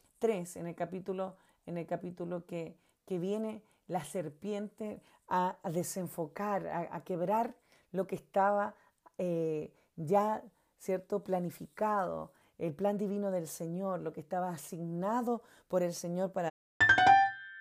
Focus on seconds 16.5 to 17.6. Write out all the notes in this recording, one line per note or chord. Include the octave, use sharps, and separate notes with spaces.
A6
G6
F#5
G5